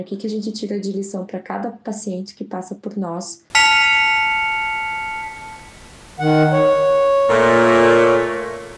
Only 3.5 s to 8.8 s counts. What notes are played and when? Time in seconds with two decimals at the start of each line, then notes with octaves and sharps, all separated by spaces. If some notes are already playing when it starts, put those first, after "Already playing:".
3.55 A5 F6 B6 C#7 F7
6.20 D#3 F#5
6.53 C#5
7.30 A#2 A3